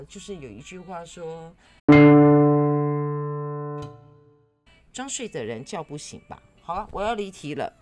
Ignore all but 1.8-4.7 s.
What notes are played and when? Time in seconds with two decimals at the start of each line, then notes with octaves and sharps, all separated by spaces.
1.89 D3 C7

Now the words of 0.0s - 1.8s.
就是有一句话说